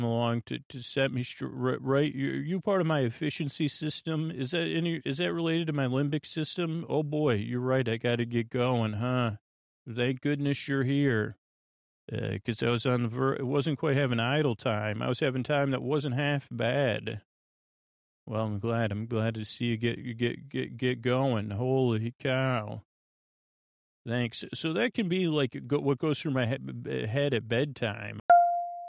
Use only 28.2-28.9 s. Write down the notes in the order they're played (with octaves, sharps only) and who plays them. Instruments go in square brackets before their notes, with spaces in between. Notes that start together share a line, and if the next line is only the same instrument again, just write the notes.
[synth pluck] F5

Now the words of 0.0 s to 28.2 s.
along to, to set me straight. Right, you you part of my efficiency system. Is that any? Is that related to my limbic system? Oh boy, you're right. I got to get going, huh? Thank goodness you're here because uh, I was on the ver- it wasn't quite having idle time. I was having time that wasn't half bad. Well, I'm glad. I'm glad to see you get get get get going. Holy cow! Thanks. So that can be like what goes through my head at bedtime.